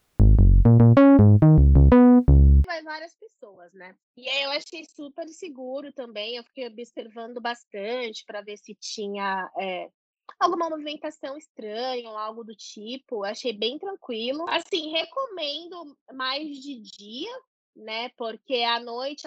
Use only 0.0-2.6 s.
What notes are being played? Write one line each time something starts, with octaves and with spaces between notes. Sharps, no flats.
G#1
F#1
A#2
A#2
C#4
G#2
D#3
C#2
C#2
B3
C#2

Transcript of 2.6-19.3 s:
vai várias pessoas, né? E aí eu achei super seguro também. Eu fiquei observando bastante para ver se tinha é, alguma movimentação estranha ou algo do tipo. Eu achei bem tranquilo. Assim, recomendo mais de dia, né? Porque à noite